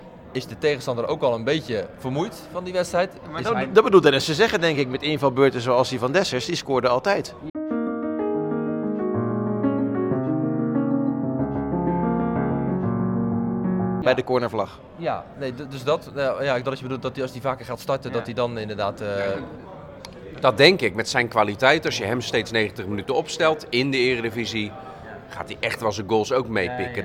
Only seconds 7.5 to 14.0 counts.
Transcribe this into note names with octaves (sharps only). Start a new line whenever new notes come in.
D#4
A#3
A#3
D#4
G#4
D#3
A#3
D#4
G#3
F#4
A#2
G#3
G#3
C#4
C#4
F#4
C3
D#3
A#3
A#3
C#4
C#4
C#4
C3
C#2
C#2
F3
F3
A#3
A#3
C#2
C#2
F#3
A#2
F#3
A#3
A#2
F#3
F#3
A#2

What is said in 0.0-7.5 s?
Is de tegenstander ook al een beetje vermoeid van die wedstrijd? Maar dat, hij- dat bedoelt Dennis. Ze zeggen denk ik met invalbeurten zoals die van Dessers, die scoorde altijd Ja.